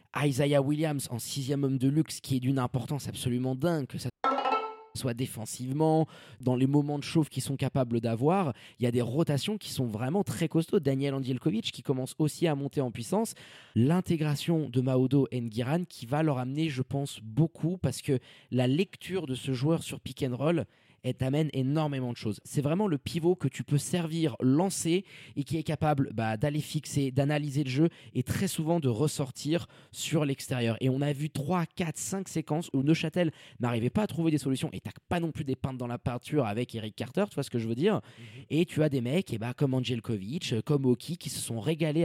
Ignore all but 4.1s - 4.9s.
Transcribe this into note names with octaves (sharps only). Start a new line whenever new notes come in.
C4
C#5
G#4
C4
A4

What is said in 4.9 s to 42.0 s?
soit défensivement, dans les moments de chauffe qu'ils sont capables d'avoir. Il y a des rotations qui sont vraiment très costauds. Daniel Andielkovic qui commence aussi à monter en puissance. L'intégration de Maodo Nguiran qui va leur amener, je pense, beaucoup parce que la lecture de ce joueur sur pick and roll, elle t'amène énormément de choses. C'est vraiment le pivot que tu peux servir, lancer et qui est capable bah, d'aller fixer, d'analyser le jeu et très souvent de ressortir sur l'extérieur. Et on a vu 3, 4, 5 séquences où Neuchâtel n'arrivait pas à trouver des solutions et t'as pas non plus des peintes dans la peinture avec Eric Carter, tu vois ce que je veux dire? Mhm. Et tu as des mecs et bah, comme Angelkovic, comme Oki qui se sont régalés